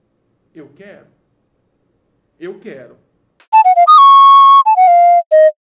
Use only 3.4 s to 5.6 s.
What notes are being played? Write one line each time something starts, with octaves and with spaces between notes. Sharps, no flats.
A5
F#5
F5
D#6
C#6
A5
F#5
F5
D#5